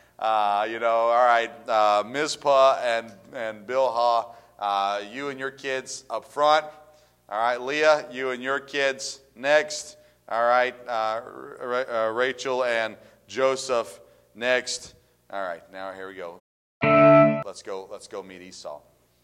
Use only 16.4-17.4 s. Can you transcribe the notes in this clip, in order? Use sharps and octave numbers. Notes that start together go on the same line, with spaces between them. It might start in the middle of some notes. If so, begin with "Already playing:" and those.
D3 A3 E5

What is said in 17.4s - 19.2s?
Let's go. Let's go meet Esau.